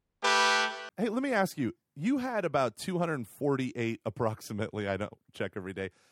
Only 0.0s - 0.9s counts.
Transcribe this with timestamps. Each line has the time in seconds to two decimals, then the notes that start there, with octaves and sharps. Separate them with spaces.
0.24 A3 G4 B4